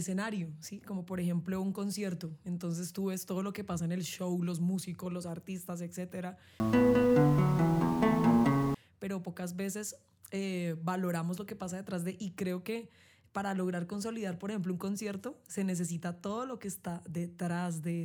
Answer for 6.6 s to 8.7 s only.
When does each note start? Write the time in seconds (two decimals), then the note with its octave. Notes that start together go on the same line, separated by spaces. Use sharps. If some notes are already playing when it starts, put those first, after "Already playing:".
Already playing: A2
6.73 B3
6.95 B3
7.16 D3
7.38 F#3
7.59 E3
7.81 E2
8.02 A3
8.24 A#2
8.46 C#3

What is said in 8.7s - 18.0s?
pero pocas veces eh, valoramos lo que pasa detrás de y creo que para lograr consolidar, por ejemplo, un concierto, se necesita todo lo que está detrás de